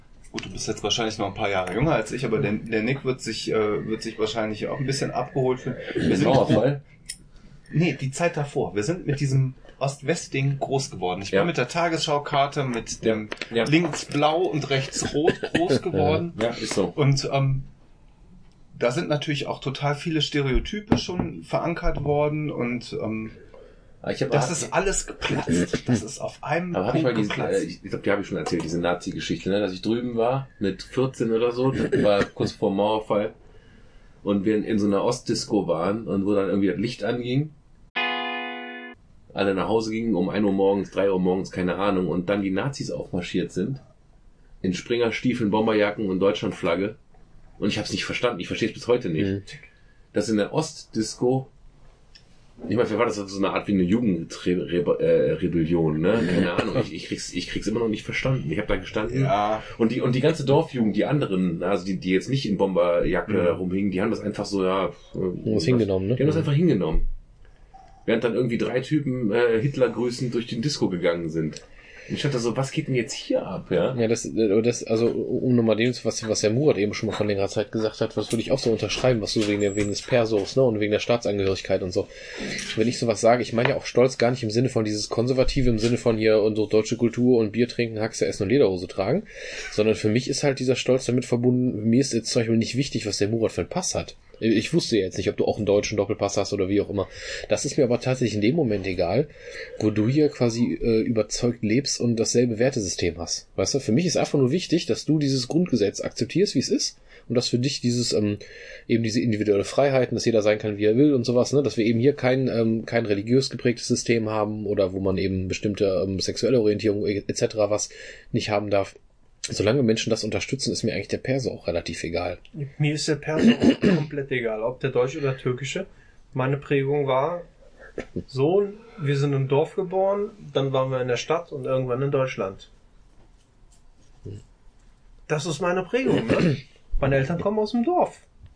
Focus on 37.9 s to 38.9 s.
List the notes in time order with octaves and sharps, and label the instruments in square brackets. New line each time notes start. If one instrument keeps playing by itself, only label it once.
[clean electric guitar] B3 F4 G#4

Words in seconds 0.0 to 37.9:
Gut, du bist jetzt wahrscheinlich noch ein paar Jahre jünger als ich, aber der, der Nick wird sich, äh, wird sich wahrscheinlich auch ein bisschen abgeholt fühlen. Wir sind Mauerfall. Nee, die Zeit davor. Wir sind mit diesem Ost-West-Ding groß geworden. Ich Ja. bin mit der Tagesschaukarte, mit dem Ja. links blau und rechts rot groß geworden. Ja, ist so. Und ähm, da sind natürlich auch total viele Stereotype schon verankert worden und ähm, Aber Ich hab, das ist alles geplatzt. Das ist auf einem aber hab ich diese, äh, geplatzt. ich, ich glaube, die habe ich schon erzählt, diese Nazi-Geschichte, ne? dass ich drüben war mit 14 oder so, das war kurz vor Mauerfall und wir in, in so einer Ostdisco waren und wo dann irgendwie das Licht anging,